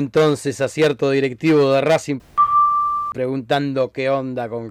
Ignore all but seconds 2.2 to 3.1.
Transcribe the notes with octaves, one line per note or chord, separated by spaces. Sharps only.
D6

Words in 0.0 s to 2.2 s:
entonces a cierto directivo de Racing